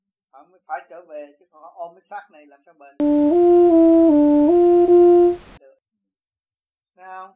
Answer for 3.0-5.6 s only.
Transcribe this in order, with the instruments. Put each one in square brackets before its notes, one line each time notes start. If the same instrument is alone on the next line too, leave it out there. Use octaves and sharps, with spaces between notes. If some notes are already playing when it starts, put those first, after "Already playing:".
Already playing: [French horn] D4
F4
E4
D4
F4
F4